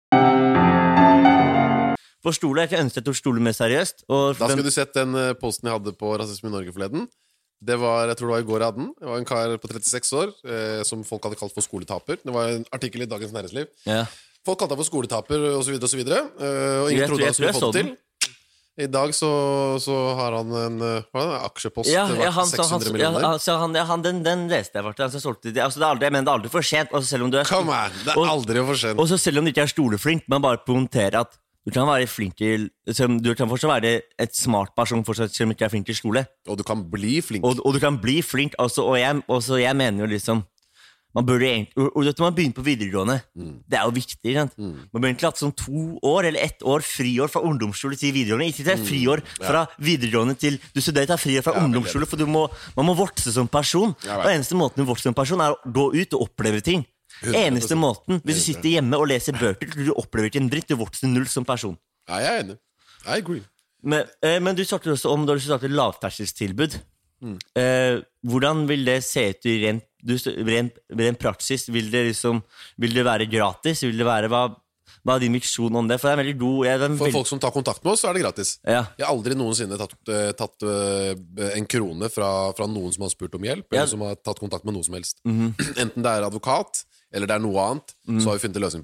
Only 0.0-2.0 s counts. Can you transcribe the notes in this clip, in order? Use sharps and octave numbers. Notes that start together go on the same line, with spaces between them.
C3 F#5
F2
F#2 A5
F#5
F#1
F5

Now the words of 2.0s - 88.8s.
For stole, jeg ønsket jeg tok stole mer seriøst. Da den- skulle du sett den eh, posten jeg hadde på Rasisme i Norge forleden. Det var, jeg tror det var i går jeg hadde den. Det var en kar på 36 år eh, som folk hadde kalt for skoletaper. Det var en artikkel i Dagens Næringsliv. ja. Folk kalte ham for skoletaper osv., og, så videre, eh, og ingen Jeg trodde han skulle få det til. I dag så, så har han en eh, hva er det, aksjepost Ja, ja, han, 600 han, ja, millioner. altså, han, han, den, den leste jeg faktisk. Altså, altså, det er aldri, jeg mener det er aldri for sent. Altså, selv om du er, Come on! Det er aldri for sent. Og så selv om du ikke er stoleflink, men bare poengtere at du kan være flink til Du kan fortsatt være et smart person fortsatt, selv om du ikke er flink til skole. Og du kan bli flink. Og, og du kan bli flink, altså, og, jeg, også, jeg mener jo liksom man burde egentlig, og, og man begynner på videregående. Det er jo viktig. Sant? sant? Man burde egentlig hatt sånn to år eller ett år friår fra ungdomsskole til videregående. Ikke det er friår fra videregående til Du studerer tar friår fra Ja, ungdomsskole, for du må, man må vokse som person. Ja, og eneste måten du vokser som person, er å gå ut og oppleve ting. 100%. Eneste måten, Hvis du sitter hjemme og leser bøker, du opplever ikke en dritt. Du vokser null som person. Ja, jeg er enig. I agree. Men, eh, men du snakket også om da du startet lavterskeltilbud. Mm. Eh, hvordan vil det se ut i rent, du, rent, rent praksis? Vil det liksom Vil det være gratis? Vil det være hva, hva er din miksjon om det? For det er veldig god jeg, det For folk som tar kontakt med oss, så er det gratis. Ja. Jeg har aldri noensinne tatt, eh, tatt eh, en krone fra, fra noen som har spurt om hjelp, Ja. eller som har tatt kontakt med noe som helst. Enten det er advokat, eller det er noe annet, så har vi funnet en løsning